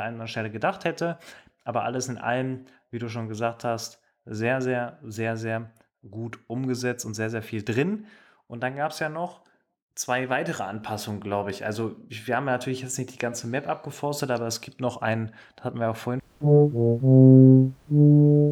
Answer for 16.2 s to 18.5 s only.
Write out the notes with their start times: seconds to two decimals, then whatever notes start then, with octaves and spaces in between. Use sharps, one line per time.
16.42 D3
16.71 A#2
17.01 C3
17.90 D3